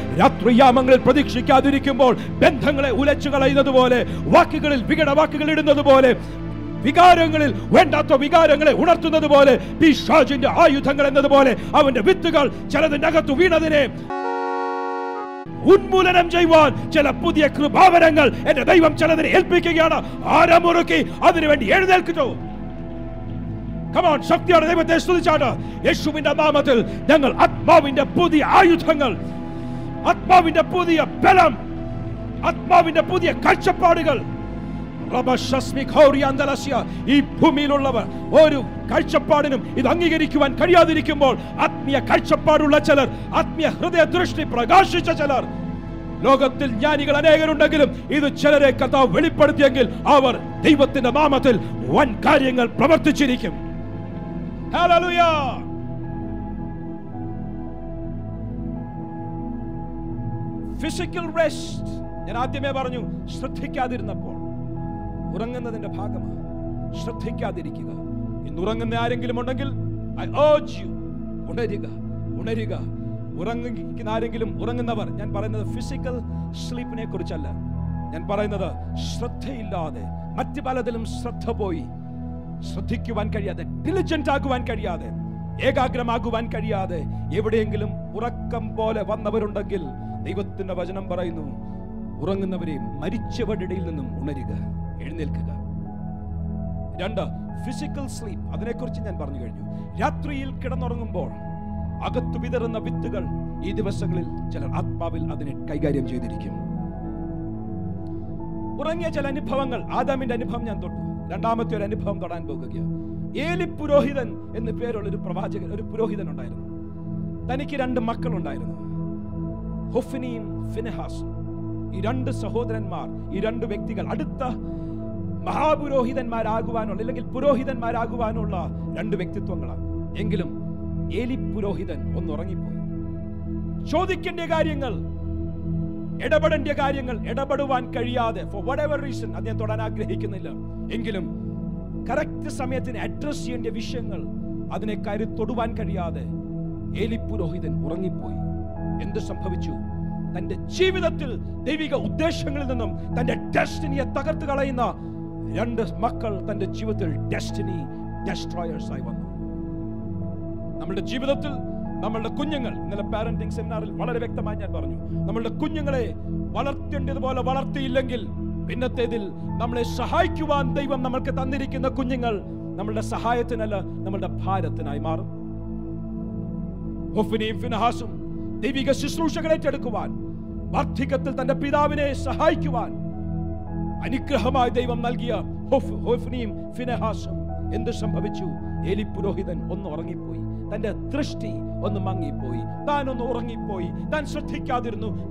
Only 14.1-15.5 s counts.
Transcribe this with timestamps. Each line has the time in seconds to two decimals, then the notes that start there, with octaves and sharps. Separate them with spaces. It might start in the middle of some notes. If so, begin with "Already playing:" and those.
Already playing: C#4 F#4
14.24 A#4
15.15 G#4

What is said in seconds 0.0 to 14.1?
രാത്രിയാമങ്ങളിൽ പ്രതീക്ഷിക്കാതിരിക്കുമ്പോൾ ബന്ധങ്ങളെ ഉലച്ചു കളയുന്നത് പോലെ വാക്കുകളിൽ വികട വാക്കുകൾ ഇടുന്നത് പോലെ വികാരങ്ങളിൽ വേണ്ടാത്ത വികാരങ്ങളെ ഉണർത്തുന്നത് പോലെ പിശാചിന്റെ ആയുധങ്ങൾ എന്നതുപോലെ അവന്റെ വിത്തുകൾ ചിലതിന്റെ അകത്ത് വീണതിനെ